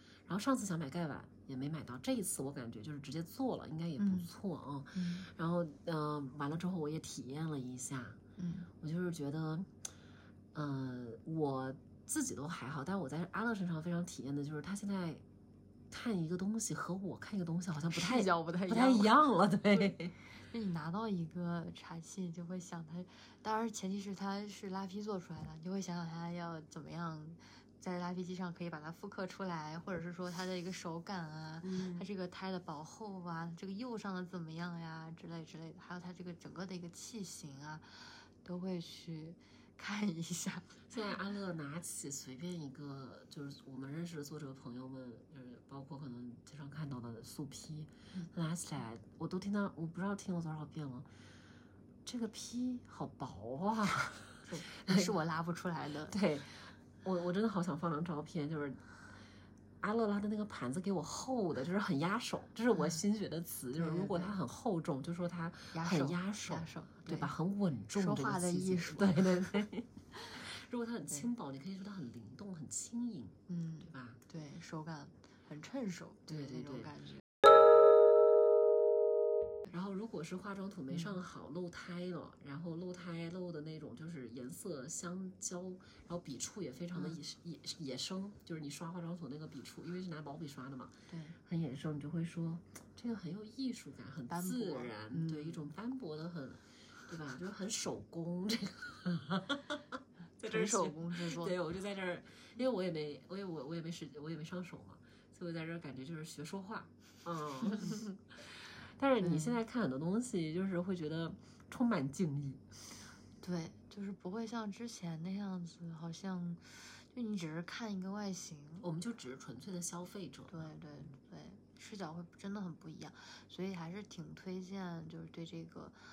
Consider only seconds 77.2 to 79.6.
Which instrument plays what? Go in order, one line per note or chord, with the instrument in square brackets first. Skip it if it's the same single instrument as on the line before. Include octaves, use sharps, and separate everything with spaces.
[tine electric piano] G#4 A#4 D#5 [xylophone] C#5 E6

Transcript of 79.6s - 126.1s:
然后如果是化妆土没上好，漏胎了，然后漏胎漏的那种就是颜色相交，然后笔触也非常的野野野生，就是你刷化妆土那个笔触，因为是拿毛笔刷的嘛，对，很野生，你就会说这个很有艺术感，很自然，嗯。对，一种斑驳的很，对吧？就是很手工这个，在这儿纯手工制作。对，我就在这儿，因为我也没，我也我我也没时，我也没上手嘛，所以我在这儿感觉就是学说话，嗯。但是你现在看很多东西，就是会觉得充满敬意，对，就是不会像之前那样子，好像就就你只是看一个外形，我们就只是纯粹的消费者。对对对，视角会真的很不一样，所以还是挺推荐，就是对这个